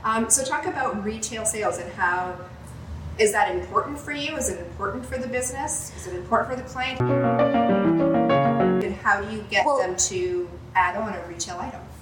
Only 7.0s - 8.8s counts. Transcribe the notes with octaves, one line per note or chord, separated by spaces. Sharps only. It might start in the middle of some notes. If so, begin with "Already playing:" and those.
Already playing: B2
C#4
A#3
C#4 D5
A#3
G3
E3
C#4
A#3
C#3 C#5
A#3
F#3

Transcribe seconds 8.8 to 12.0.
And how do you get Well- them to add on a retail item?